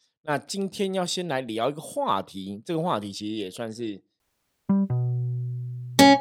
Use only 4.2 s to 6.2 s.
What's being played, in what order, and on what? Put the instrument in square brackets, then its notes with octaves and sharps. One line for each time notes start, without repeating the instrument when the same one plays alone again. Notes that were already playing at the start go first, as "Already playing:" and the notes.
[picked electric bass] G3
B2
[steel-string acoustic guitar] C#4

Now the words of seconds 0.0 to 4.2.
那今天要先来聊一个话题，这个话题其实也算是